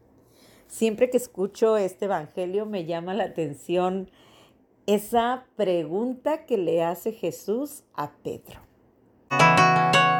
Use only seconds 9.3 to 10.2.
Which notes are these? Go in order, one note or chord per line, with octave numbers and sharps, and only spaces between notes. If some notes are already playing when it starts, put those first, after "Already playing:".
Already playing: C#3 B3 F#4
E3 E4
F#4
C#4
C#5 F#5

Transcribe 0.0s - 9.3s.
Siempre que escucho este Evangelio me llama la atención esa pregunta que le hace Jesús a Pedro.